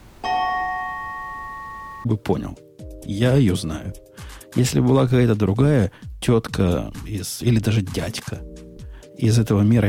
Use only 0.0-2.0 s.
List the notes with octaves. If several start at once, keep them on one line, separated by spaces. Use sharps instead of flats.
F#5 A5 C#6 A#6